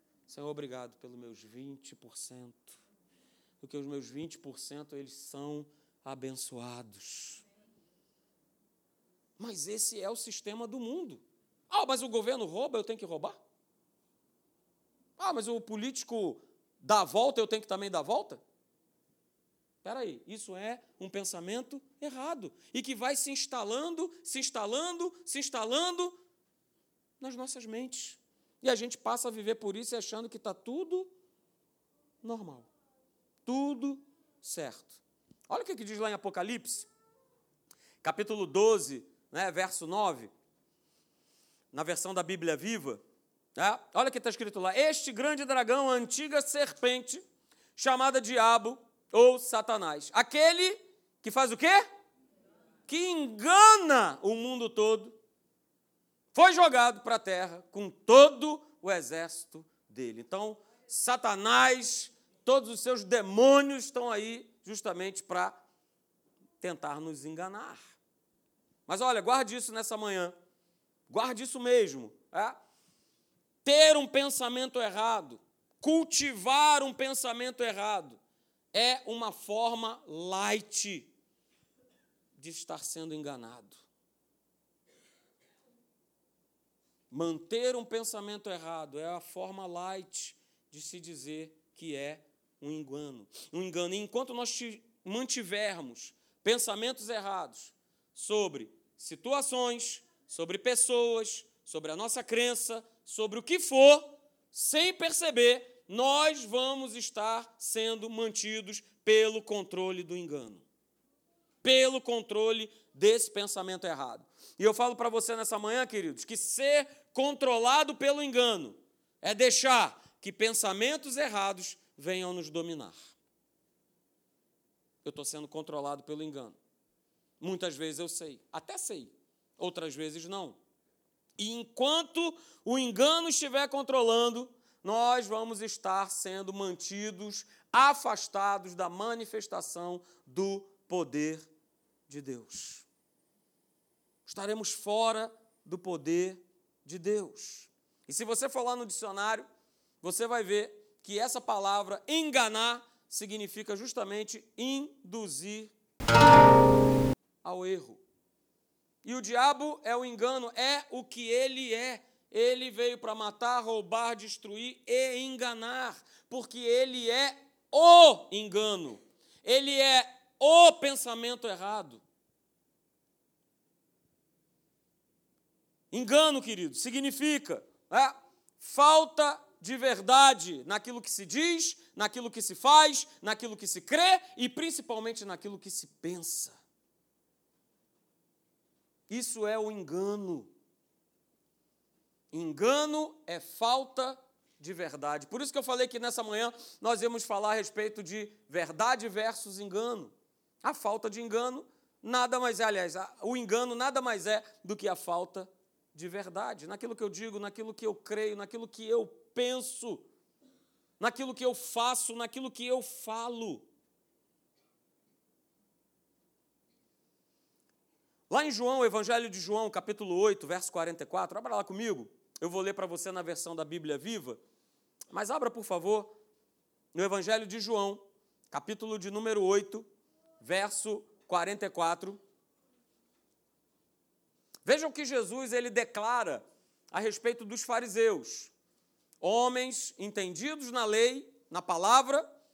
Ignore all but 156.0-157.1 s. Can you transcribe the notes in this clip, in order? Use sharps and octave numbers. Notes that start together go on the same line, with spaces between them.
A#2
A#3
D4
C3
G#3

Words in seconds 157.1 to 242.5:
ao erro. E o diabo é o engano, é o que ele é. Ele veio para matar, roubar, destruir e enganar, porque ele é o engano, ele é o pensamento errado. Engano, querido, significa é, falta de verdade naquilo que se diz, naquilo que se faz, naquilo que se crê e principalmente naquilo que se pensa. Isso é o engano. Engano é falta de verdade. Por isso que eu falei que nessa manhã nós íamos falar a respeito de verdade versus engano. A falta de engano nada mais é, aliás, o engano nada mais é do que a falta de verdade, naquilo que eu digo, naquilo que eu creio, naquilo que eu penso, naquilo que eu faço, naquilo que eu falo. Lá em João, Evangelho de João, capítulo 8, verso 44, abra lá comigo. Eu vou ler para você na versão da Bíblia Viva, mas abra, por favor, no Evangelho de João, capítulo de número 8, verso 44. Vejam que Jesus ele declara a respeito dos fariseus, homens entendidos na lei, na palavra,